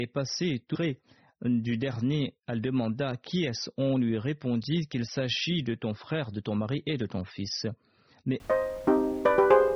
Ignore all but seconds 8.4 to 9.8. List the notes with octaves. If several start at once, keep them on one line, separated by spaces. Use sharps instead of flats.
C5 D#5
C4 D#4 G4
B4 D5
G4 B4
G#4 C5